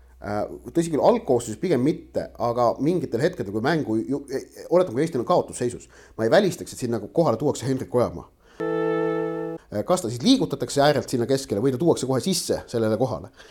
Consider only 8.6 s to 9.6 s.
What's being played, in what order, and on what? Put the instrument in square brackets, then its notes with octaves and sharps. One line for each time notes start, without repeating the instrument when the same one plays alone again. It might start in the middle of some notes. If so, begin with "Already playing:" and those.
Already playing: [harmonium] E3 [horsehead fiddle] A4